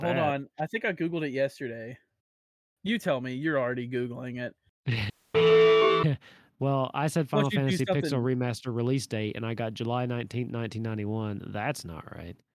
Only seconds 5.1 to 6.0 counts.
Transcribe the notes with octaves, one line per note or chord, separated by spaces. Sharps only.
E3 A4
A4
A4
G4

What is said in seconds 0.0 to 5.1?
no hold that. on i think i googled it yesterday you tell me you're already googling it